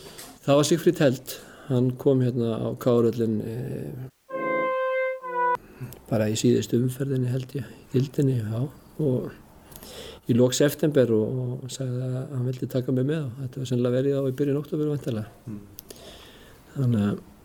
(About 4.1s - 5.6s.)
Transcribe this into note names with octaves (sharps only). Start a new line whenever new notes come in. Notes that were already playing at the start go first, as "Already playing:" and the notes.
D2 C#3 E3 C5
F3 B4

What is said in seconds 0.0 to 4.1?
það var Sigfríð Held hann kom hérna á Káröllin e,